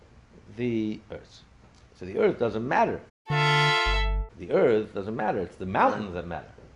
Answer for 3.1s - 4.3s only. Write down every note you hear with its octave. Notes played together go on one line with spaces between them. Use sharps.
D3 F4 A4 E5
G1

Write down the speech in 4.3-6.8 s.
The earth doesn't matter. It's the mountains that matter.